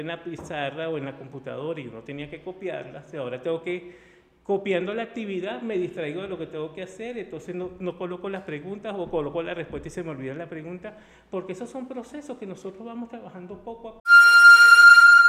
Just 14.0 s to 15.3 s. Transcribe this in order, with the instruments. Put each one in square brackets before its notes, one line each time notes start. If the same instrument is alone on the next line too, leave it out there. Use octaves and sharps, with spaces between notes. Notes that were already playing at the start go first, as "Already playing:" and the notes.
[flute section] F6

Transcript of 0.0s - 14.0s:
en la pizarra o en la computadora y yo no tenía que copiarlas, ahora tengo que copiando la actividad me distraigo de lo que tengo que hacer, entonces no, no, coloco las preguntas o coloco la respuesta y se me olvida la pregunta, porque esos son procesos que nosotros vamos trabajando poco a